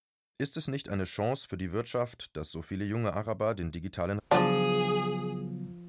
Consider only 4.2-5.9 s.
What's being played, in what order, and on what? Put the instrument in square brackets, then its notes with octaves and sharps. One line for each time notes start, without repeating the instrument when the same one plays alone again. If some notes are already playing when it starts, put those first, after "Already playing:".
[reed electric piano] C#3 F#3 B3 [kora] F3 [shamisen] D4 [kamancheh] G#4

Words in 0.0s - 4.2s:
Ist es nicht eine Chance für die Wirtschaft, dass so viele junge Araber den digitalen